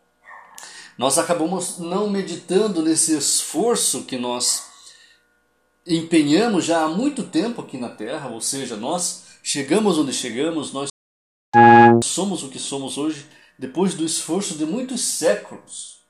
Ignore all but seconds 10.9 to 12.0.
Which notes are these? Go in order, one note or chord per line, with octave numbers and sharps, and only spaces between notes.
A#2 G#5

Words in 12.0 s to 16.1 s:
somos o que somos hoje depois do esforço de muitos séculos.